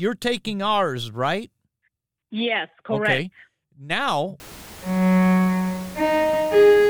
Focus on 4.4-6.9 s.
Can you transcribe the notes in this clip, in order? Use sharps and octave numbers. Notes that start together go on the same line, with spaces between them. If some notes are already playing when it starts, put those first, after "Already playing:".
F#3
D#4
G#4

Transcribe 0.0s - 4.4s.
you're taking ours, right? Yes, correct. Okay. Now,